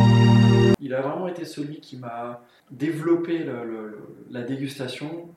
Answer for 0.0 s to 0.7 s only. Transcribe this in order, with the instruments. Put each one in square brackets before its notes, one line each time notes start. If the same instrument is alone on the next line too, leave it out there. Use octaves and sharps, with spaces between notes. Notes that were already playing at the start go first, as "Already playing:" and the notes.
Already playing: [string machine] A#2 G3 A#5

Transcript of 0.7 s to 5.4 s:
Il a vraiment été celui qui m'a développé la dégustation.